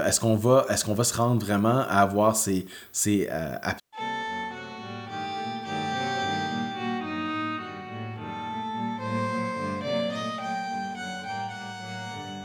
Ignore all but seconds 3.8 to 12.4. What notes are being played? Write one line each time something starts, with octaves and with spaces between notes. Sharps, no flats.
C3 G3 A#3 A4
F#2 F#3 A#3
C3 F#3 A3 F#4
A2 G3 A#3
G2 D#3 A3 G4
A3
A#2
G2 D#3 F#3 A3 G4
C3 F#3 A#3
G2 D#3 A3
A#2 G3 A#3
A#2 G3 A#3 F#4
G2 F#3 A#3 D#4
A2 G3 A#3
G2 D#3 G3 F#4
A2 G3 A#3
F#2 D#3 G3 A#3 A4
A#2 A3
A#2 G3 A#3
A2 G3 A#3 C5
A#2 F#3 A#3
G2 D3 A3
C3 F#3 A#3 D5
A#2 A3 D#5
A#2 F#3 A3 G5
G2 D3 G3 A#3
F#2 D3 F#3 F#5
A2 G3 A#3 G5
A2 G3 A#3 F#5
A2 F#3 A#3
G2 D3 G3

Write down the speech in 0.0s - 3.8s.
Est-ce qu'on va, est qu'on va se rendre vraiment à avoir ces, ces euh, App